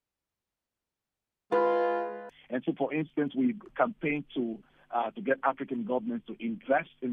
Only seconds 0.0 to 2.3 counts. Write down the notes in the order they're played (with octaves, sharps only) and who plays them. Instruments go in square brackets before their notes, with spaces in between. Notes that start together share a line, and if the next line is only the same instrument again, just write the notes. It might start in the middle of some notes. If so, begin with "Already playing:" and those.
[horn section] G#3 F4 [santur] B4